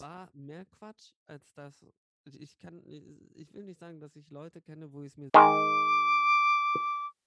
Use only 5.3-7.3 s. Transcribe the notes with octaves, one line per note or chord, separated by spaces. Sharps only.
D#3 G#3 D6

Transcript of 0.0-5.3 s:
der Bar mehr Quatsch, als das. Ich ich kann, ich will nicht sagen, dass ich Leute kenne, wo ich es mir